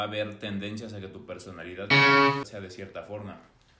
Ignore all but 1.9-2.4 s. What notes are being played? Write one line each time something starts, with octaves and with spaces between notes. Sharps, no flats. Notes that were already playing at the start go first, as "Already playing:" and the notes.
C#3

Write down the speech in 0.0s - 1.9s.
a haber tendencias a que tu personalidad